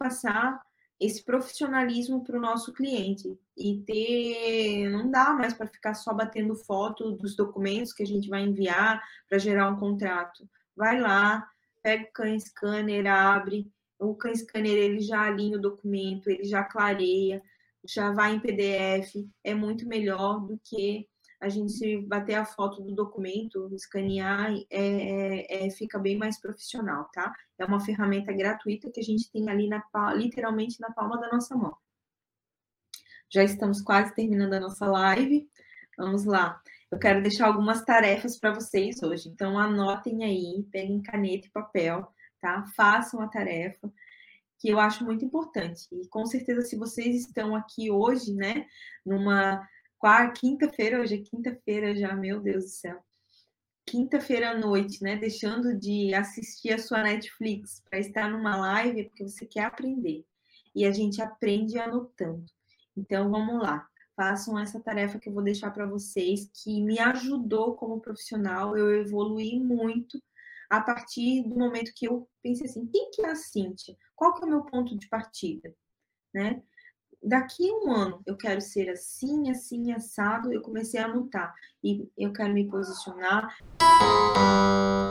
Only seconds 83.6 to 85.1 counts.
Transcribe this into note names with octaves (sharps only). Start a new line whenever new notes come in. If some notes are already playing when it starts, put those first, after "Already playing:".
E4
G#2
G2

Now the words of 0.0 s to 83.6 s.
passar esse profissionalismo para o nosso cliente e ter não dá mais para ficar só batendo foto dos documentos que a gente vai enviar para gerar um contrato. Vai lá, pega o Can Scanner, abre, o Can Scanner ele já alinha o documento, ele já clareia, já vai em PDF, é muito melhor do que a gente bater a foto do documento, escanear, é, é, é, fica bem mais profissional, tá? É uma ferramenta gratuita que a gente tem ali na, literalmente na palma da nossa mão. Já estamos quase terminando a nossa live. Vamos lá. Eu quero deixar algumas tarefas para vocês hoje. Então, anotem aí, peguem caneta e papel, tá? Façam a tarefa, que eu acho muito importante. E com certeza, se vocês estão aqui hoje, né, numa quinta-feira, hoje é quinta-feira já, meu Deus do céu. Quinta-feira à noite, né? Deixando de assistir a sua Netflix para estar numa live, é porque você quer aprender. E a gente aprende anotando. Então, vamos lá. Façam essa tarefa que eu vou deixar para vocês, que me ajudou como profissional. Eu evolui muito a partir do momento que eu pensei assim: quem que é a Cíntia? Qual que é o meu ponto de partida? Né? daqui a um ano eu quero ser assim, assim, assado, eu comecei a anotar. E eu quero me posicionar,